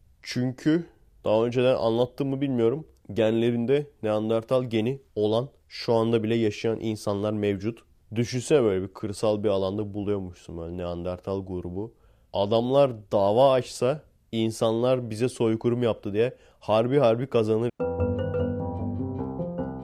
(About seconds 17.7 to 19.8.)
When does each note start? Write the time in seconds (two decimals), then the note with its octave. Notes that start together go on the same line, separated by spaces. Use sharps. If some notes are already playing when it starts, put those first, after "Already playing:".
17.79 F2 B4
17.99 G1 B4
18.19 D#3 C5
18.34 B4
18.39 G1 C5
18.59 F2
18.79 G1
18.99 C3
19.18 C2
19.39 F3
19.58 C2 C5